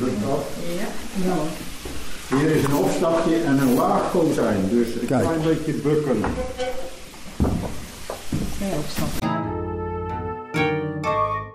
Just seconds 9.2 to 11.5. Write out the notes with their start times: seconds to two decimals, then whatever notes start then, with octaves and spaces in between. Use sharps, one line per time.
9.22 A2 C#3 E3 D#4 E4 G#4 A#5
9.43 G#1 F2 G#2 A4
10.09 B2
10.54 F#2 D3 D#3 A#4 C#5 D5 G5
11.04 D1 G#1 A4 C5 D#5 C#6 D6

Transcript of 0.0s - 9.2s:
dat? Hier is een opstapje en een laag kozijn, dus een Kijk. klein beetje bukken.